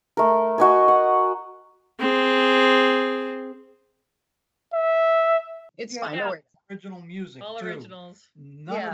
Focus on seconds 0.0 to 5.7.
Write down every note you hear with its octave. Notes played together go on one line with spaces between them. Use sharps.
A3 A#4
F#4 D#5 G#5
F#5
C4 G#4
E5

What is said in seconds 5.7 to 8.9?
It's yeah, fine. Yeah. Original music. All too. originals. None yeah.